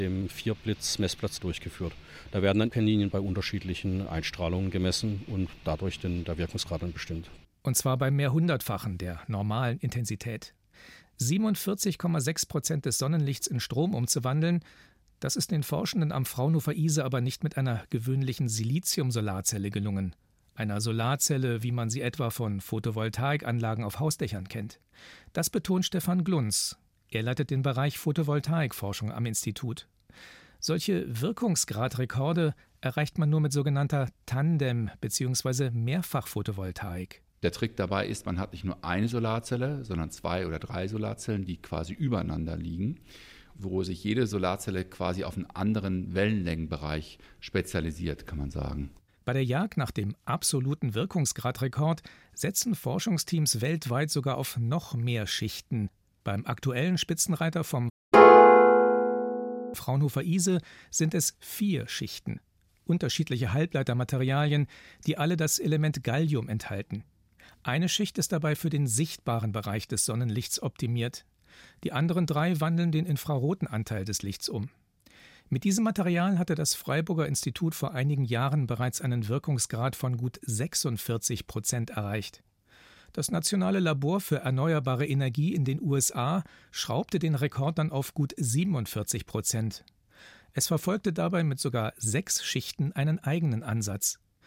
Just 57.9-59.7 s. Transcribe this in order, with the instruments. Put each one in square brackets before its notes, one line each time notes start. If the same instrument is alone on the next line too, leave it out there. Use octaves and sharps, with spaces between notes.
[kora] A3 B3 F4 G#4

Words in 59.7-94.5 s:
Fraunhofer ISE sind es vier Schichten. Unterschiedliche Halbleitermaterialien, die alle das Element Gallium enthalten. Eine Schicht ist dabei für den sichtbaren Bereich des Sonnenlichts optimiert. Die anderen drei wandeln den infraroten Anteil des Lichts um. Mit diesem Material hatte das Freiburger Institut vor einigen Jahren bereits einen Wirkungsgrad von gut 46 Prozent erreicht. Das Nationale Labor für erneuerbare Energie in den USA schraubte den Rekord dann auf gut 47 Prozent. Es verfolgte dabei mit sogar sechs Schichten einen eigenen Ansatz.